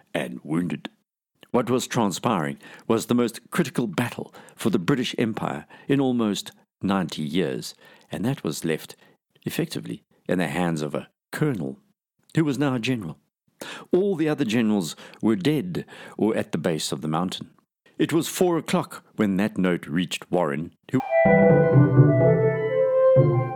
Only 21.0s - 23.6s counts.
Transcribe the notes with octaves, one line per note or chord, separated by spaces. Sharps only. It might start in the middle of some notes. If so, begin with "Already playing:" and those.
Already playing: G5
E5
E3 G3 B4
E3 B4
D3 F3
C6
C3 E3 D4
D4
B2 D3
E5
C3 E3 A4
A4
B5
C5
C5
C6
B2 D3 F4
G5